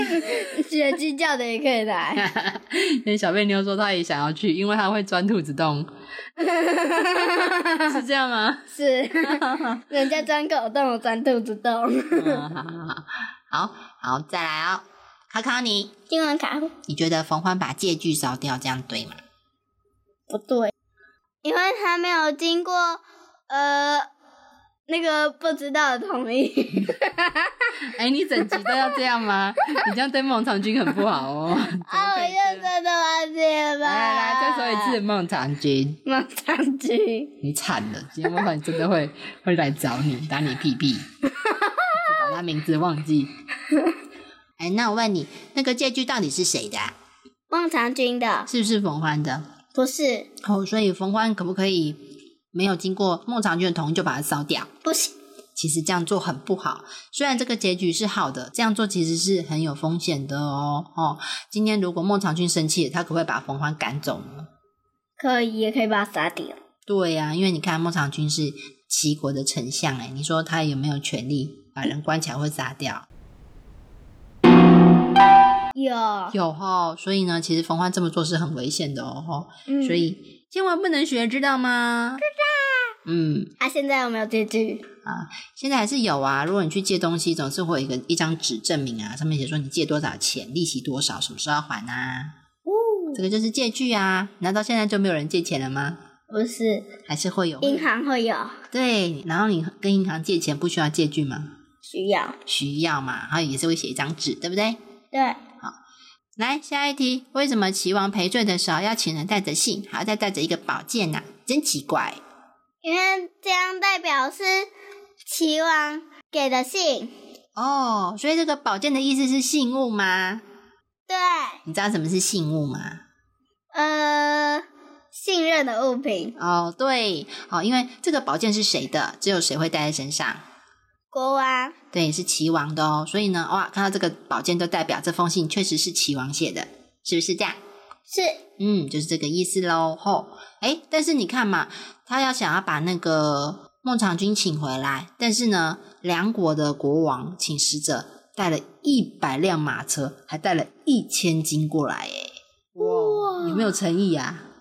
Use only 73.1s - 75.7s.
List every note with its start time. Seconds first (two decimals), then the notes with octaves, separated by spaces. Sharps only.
74.44 F3 B3 D#4 F4 F#4
75.16 G5 B5